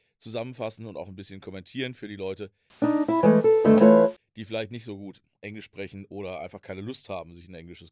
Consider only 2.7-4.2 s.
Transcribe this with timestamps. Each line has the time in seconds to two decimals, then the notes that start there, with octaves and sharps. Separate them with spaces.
2.82 D4 D#4
3.08 E4
3.23 E3 G#3 A3
3.44 A4
3.64 G2 D3 D#3 A3
3.80 E3 A3 E4 F4 B4 C#5